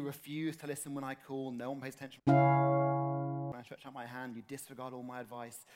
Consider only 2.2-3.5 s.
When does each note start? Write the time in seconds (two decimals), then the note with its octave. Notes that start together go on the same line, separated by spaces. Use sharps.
2.27 C#3 C#4 E4 F5